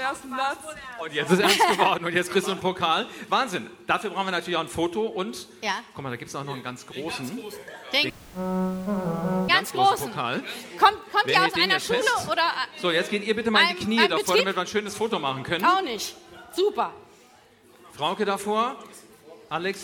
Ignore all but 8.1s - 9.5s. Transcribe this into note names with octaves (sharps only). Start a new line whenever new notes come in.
F#3
G#3
F#3
E3
F#3